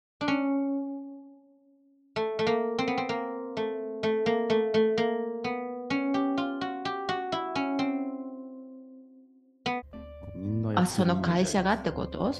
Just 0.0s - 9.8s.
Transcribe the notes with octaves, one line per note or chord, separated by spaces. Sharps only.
D4
C#4
A3
A3
A#3
C4
B3
C4
A#3
A3
A3
A#3
A3
A3
A#3
B3
C#4
G4
F4
F#4
G4
F#4
E4
C#4
C4
B3